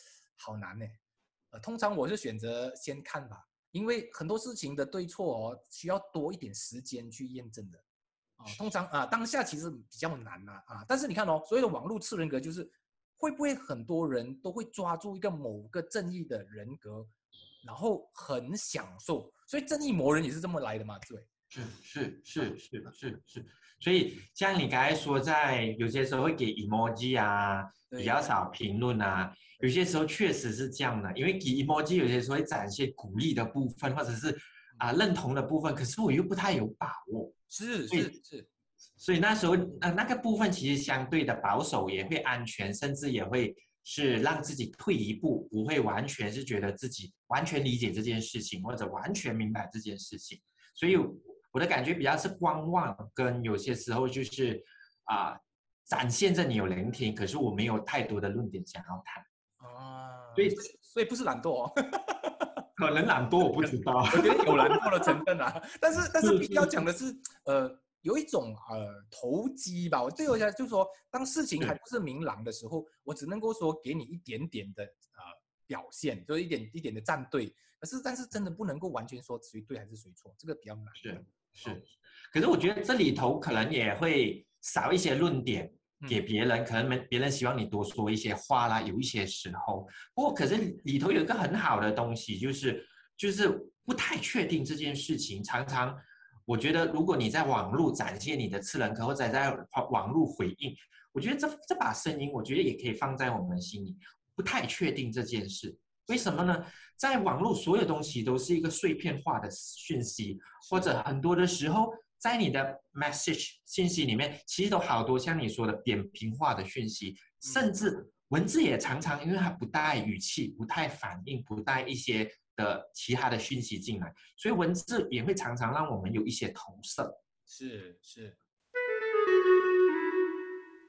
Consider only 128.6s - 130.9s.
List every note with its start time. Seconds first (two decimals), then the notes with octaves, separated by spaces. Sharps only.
128.76 B4
128.88 A4
129.01 A4
129.13 G#4
129.27 F#4
129.44 F#4
129.60 F#4
129.77 F#4
129.89 D#4
129.95 E4
130.11 F#4